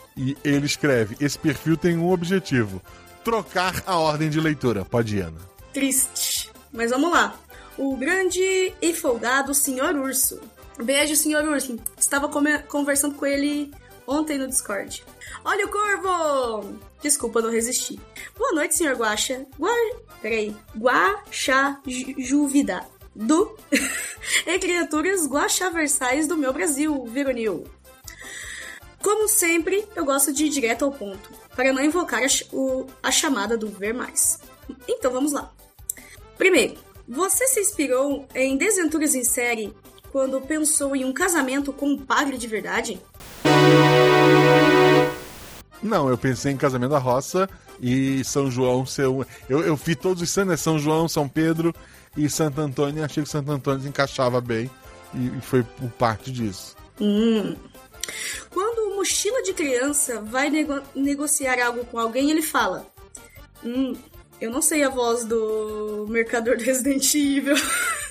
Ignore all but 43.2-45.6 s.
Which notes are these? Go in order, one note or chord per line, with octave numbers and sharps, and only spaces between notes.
D3 D#4 F#4 B4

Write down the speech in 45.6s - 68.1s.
Não, eu pensei em Casamento da Roça e São João ser um. Eu, eu vi todos os santos, né? São João, São Pedro e Santo Antônio, e achei que Santo Antônio se encaixava bem e, e foi por parte disso. Hum. Quando o mochila de criança vai nego- negociar algo com alguém, ele fala: Hum, Eu não sei a voz do mercador do Resident Evil.